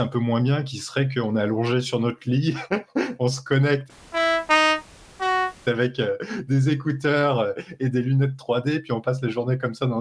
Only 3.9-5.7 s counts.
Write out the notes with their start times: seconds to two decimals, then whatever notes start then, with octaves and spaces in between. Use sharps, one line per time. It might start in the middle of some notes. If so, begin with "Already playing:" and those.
4.14 E4
4.50 D#4
5.21 F#4